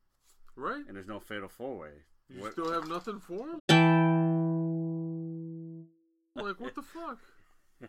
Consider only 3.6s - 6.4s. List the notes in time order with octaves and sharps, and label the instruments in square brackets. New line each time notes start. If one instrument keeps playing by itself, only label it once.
[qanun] E3 G5 A5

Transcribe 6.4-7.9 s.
Like what the fuck?